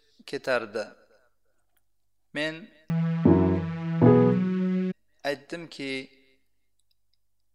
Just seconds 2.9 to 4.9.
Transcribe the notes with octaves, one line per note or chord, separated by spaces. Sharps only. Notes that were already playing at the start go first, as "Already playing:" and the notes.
Already playing: E3
F#2 F#3 E4
B2 F#3 B3 G#4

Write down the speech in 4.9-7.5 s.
aytdimki